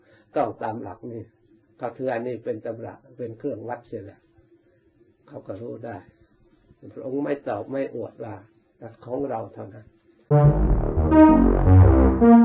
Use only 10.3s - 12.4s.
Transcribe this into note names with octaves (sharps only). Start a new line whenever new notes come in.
D3
G#1
D1
D#2
D#4
F#1
F#2
C2
A#3